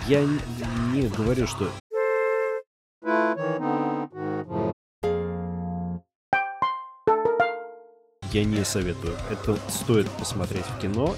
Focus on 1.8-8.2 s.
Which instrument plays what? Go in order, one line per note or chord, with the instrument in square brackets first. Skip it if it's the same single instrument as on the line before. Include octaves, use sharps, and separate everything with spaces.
[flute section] A4 C5
[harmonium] A3 E4 F4 B4
D#3 E3 C#5
D3 B3 C4 D#4
G#2 D#3 F#4
F#2 A2 C#3 F3
[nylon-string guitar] F2 F3 A#3 G#4 F5
[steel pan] G5
C6
A4
A#4
F5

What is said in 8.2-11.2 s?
я не советую. Это стоит посмотреть в кино,